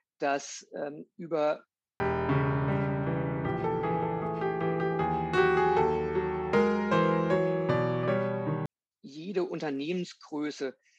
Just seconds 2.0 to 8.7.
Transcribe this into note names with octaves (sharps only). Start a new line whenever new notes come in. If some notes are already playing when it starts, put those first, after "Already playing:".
Already playing: E1 G4
C#3
G3
E3
A#1 G4
A4
E3 G#4
A4
A3 G#4
G4
E3 G4
G4
D#2 G#4
F#4
F#3 G4
G#4
D#2 A4
F#3
G#3 A#4
E3 C5
F#3 C#5
B2 D5
D5
G3 C#5
D#3